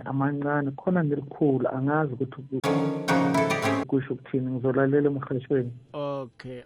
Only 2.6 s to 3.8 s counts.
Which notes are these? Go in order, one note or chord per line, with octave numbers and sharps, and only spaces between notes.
D3 D#3 F3 C#4
A#2 C#3 F3 D#4 F#4 G5
E4 A4
G4 D5 D#5
A3 C4 C#4 G4 G#4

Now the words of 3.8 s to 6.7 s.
kusho ukuthini. Ngizolalela emrhatshweni okay